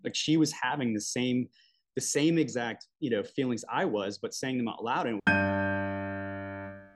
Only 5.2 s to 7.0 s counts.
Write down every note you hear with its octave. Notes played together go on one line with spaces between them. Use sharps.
G2 G6 D#7